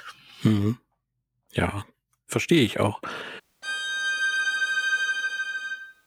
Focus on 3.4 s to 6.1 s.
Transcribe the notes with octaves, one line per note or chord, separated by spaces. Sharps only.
D#6 G6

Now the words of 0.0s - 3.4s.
Mhm. Ja, verstehe ich auch.